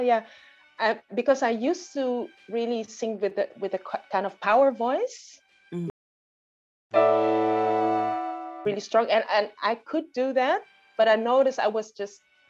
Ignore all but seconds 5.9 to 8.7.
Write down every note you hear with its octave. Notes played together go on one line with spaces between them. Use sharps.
A2 E4 D5 E5 F#5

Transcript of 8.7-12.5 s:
really strong, and and I could do that, but I noticed I was just